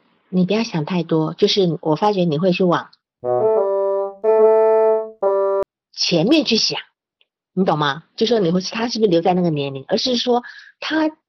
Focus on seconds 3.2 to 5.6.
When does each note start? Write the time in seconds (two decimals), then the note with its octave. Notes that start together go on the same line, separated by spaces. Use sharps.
3.24 B2
3.40 A3
3.56 G3
4.24 A3
4.40 A3
5.23 G3